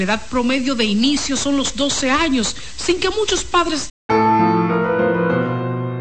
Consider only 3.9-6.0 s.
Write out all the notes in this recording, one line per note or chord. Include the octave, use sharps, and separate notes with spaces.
A2 A4
F3
A2 A#4
B4
F3 C5
B4
B2 C5